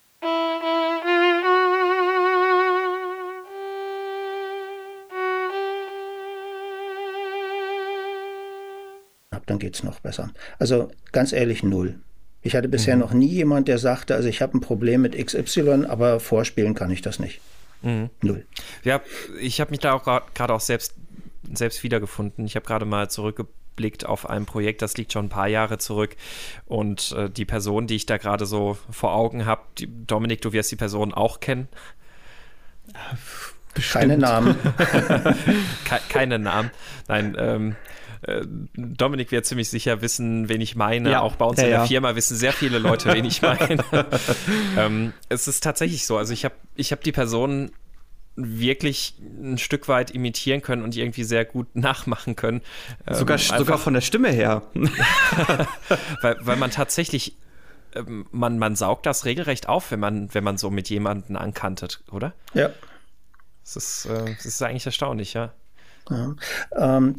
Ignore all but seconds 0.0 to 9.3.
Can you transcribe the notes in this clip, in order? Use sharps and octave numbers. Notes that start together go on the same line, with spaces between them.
E4
E4
F4
F#4
G4
F#4
G4
G4